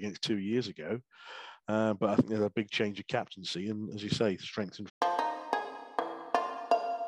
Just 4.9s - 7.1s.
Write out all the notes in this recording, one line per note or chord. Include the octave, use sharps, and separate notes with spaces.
F3
D#4
G#4
E3
F4
F5